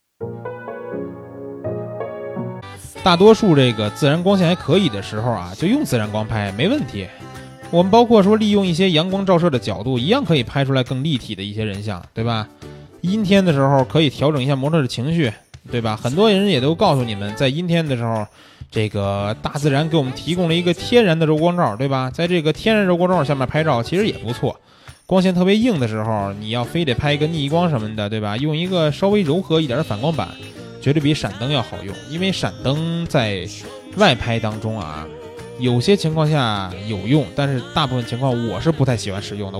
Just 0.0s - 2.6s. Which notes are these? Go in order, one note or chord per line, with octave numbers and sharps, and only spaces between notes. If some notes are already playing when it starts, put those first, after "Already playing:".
A#2 F3 G#3 A#4
B4
C#5
F#2 F3 G#3
A#2 F3 G#3 D#5
C#5
B2 F#3